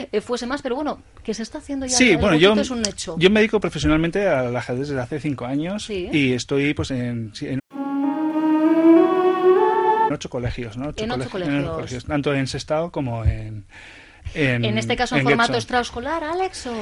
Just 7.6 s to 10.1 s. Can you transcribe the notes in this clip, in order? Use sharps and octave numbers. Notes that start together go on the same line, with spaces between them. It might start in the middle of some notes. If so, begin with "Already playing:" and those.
C#4
D#4
D#4
E4
F#4
A4